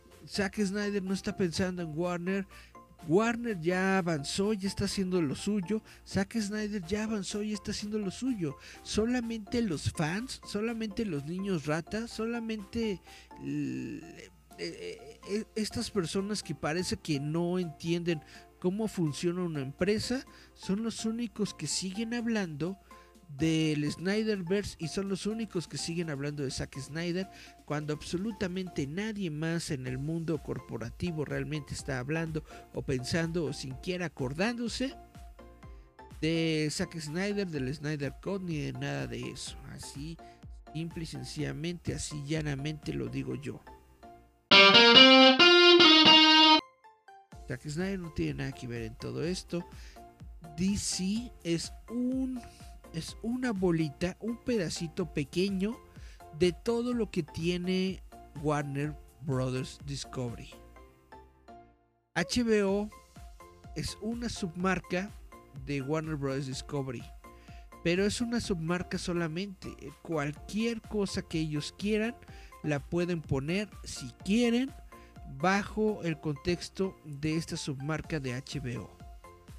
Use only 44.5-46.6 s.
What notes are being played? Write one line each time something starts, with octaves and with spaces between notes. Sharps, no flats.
G3
A#3
C4
F4
F4
D#4
D#4